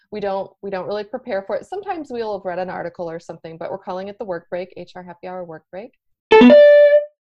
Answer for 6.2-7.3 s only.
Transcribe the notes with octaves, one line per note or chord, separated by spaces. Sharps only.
A4
B3
D5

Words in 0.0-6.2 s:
we don't we don't really prepare for it. Sometimes we'll have read an article or something, but we're calling it the work break, HR happy hour work break